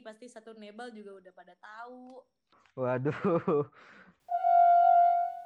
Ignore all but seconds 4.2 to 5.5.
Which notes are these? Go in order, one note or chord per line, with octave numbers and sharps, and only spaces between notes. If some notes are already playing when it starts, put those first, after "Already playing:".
F5 F#5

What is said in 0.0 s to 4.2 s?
Pasti satu Nebal juga udah pada tahu. Waduh,